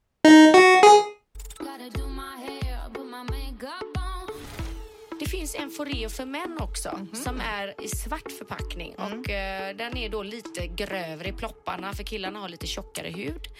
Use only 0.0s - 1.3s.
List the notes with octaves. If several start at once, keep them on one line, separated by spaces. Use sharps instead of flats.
D#4
F#4
G#4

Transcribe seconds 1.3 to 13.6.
Gotta do my hair, put my makeup on. Det finns en Foreo för män också som är i svart förpackning och eh, den är då lite grövre i plopparna för killarna har lite tjockare hud.